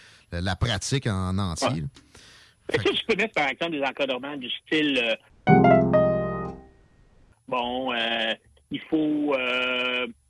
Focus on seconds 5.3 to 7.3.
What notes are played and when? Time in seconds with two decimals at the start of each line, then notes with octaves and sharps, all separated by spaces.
5.47 C2 C3 F3 G#3 F#5
5.64 F5
5.71 E5
5.93 D#5